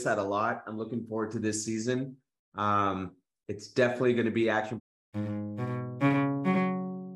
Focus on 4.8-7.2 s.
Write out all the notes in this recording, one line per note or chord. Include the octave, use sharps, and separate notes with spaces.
G#2
B2
C#3
F#3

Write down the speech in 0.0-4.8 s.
that a lot. I'm looking forward to this season. Um, it's definitely going to be action